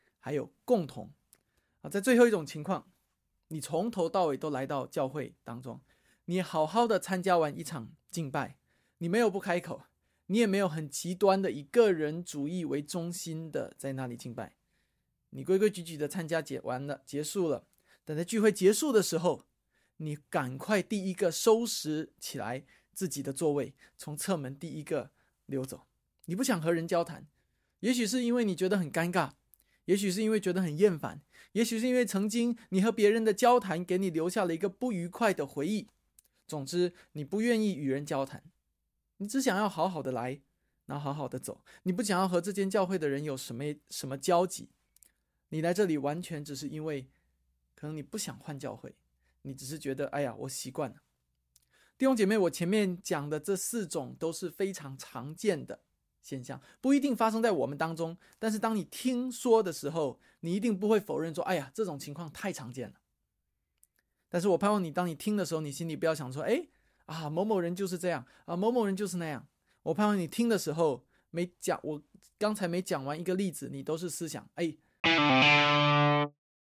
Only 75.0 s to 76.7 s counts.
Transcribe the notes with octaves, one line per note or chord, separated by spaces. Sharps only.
E3
D3
C3
D3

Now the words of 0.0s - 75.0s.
还有共同啊，在最后一种情况，你从头到尾都来到教会当中，你好好的参加完一场敬拜，你没有不开口，你也没有很极端的以个人主义为中心的在那里敬拜，你规规矩矩的参加结完了结束了，等在聚会结束的时候，你赶快第一个收拾起来自己的座位，从侧门第一个溜走。你不想和人交谈，也许是因为你觉得很尴尬。也许是因为觉得很厌烦，也许是因为曾经你和别人的交谈给你留下了一个不愉快的回忆。总之，你不愿意与人交谈，你只想要好好的来，然后好好的走。你不想要和这间教会的人有什么什么交集。你来这里完全只是因为，可能你不想换教会，你只是觉得，哎呀，我习惯了。弟兄姐妹，我前面讲的这四种都是非常常见的。现象不一定发生在我们当中，但是当你听说的时候，你一定不会否认说：“哎呀，这种情况太常见了。”但是我盼望你，当你听的时候，你心里不要想说：“哎，啊，某某人就是这样啊，某某人就是那样。”我盼望你听的时候，没讲我刚才没讲完一个例子，你都是思想：“哎，